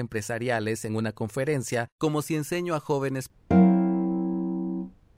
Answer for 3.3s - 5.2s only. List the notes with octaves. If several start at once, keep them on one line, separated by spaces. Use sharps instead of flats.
F#3 C4 E4 A#4 C5 F5